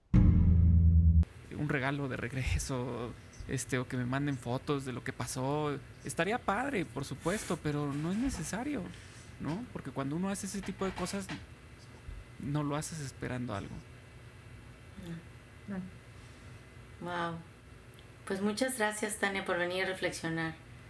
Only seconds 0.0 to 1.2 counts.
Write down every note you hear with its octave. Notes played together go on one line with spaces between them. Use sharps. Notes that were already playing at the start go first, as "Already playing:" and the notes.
D1 E2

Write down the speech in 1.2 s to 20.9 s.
un regalo de regreso, este, o que me manden fotos de lo que pasó. Estaría padre, por supuesto, pero no es necesario, ¿no? Porque cuando uno hace ese tipo de cosas, no lo haces esperando algo. Wow. Pues muchas gracias, Tania, por venir a reflexionar